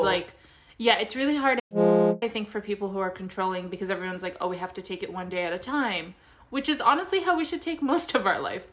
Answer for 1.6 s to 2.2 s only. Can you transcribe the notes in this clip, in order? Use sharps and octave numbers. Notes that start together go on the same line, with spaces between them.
F3 G#3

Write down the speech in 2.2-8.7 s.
I think for people who are controlling because everyone's like, oh, we have to take it one day at a time, which is honestly how we should take most of our life.